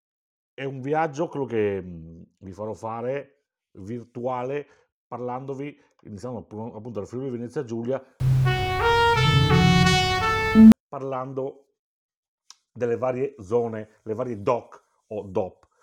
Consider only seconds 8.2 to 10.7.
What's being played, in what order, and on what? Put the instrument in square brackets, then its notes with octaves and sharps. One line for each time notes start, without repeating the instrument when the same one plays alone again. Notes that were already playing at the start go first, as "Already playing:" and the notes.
Already playing: [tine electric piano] C3
[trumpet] F#4
A#4
[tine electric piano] C3 [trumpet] A4
[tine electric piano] D#3
C#3
D#3
[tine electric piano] F3 [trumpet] F#4
[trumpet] F#4
A4
[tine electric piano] A3